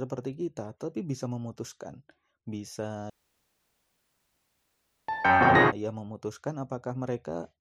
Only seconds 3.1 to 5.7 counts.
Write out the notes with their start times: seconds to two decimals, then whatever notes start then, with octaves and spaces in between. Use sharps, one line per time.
5.08 A5
5.24 F#2 C#4 G5 G6 C#7
5.40 G1 F2 B2 F#4 C#5 G5
5.53 B1 D#3 F4 G#4 A#6